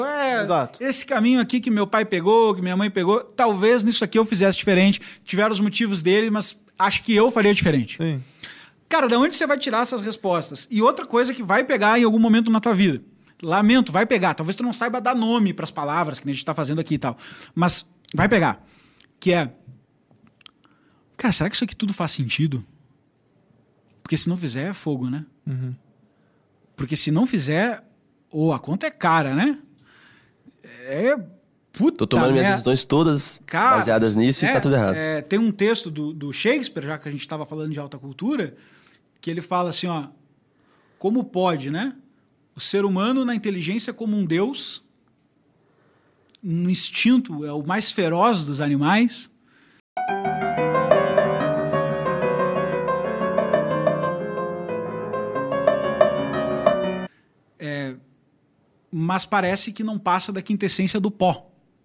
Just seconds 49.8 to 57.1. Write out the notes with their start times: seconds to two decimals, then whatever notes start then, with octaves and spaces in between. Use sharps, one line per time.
49.97 F#5
50.08 G3 G5
50.25 D#2 F#5
50.41 D#2 F5
50.57 D#3 B4
50.74 F1 C5
50.91 G3 D5
50.96 C#5
51.08 G3
51.18 D5
51.24 D#2
51.40 D3 D#5
51.56 D#2
51.72 D#2 C#5
51.89 D#2
52.05 F#3 C5
52.22 D#2 B4
52.39 F#3 C5
52.56 D#2 C#5
52.71 F#3 B4
52.88 F#3 C5
53.04 A3 C#5
53.20 F#2 C#5
53.37 A3 D5
53.53 D#3 D5
53.71 D#3 C5
53.87 F#2 D5
54.03 F3 C5
54.20 G#3
54.37 F3 C5
54.52 F3
54.69 A2 B4
54.85 A1
54.91 B4
55.02 G#3
55.13 G#3 C5
55.35 C#3 C5
55.52 E1 C#5
55.67 E1 D5
55.84 D2 C#5
56.01 E1 D5
56.18 C#3
56.33 D2 D#5
56.50 D2
56.66 B1 D5
56.83 F#3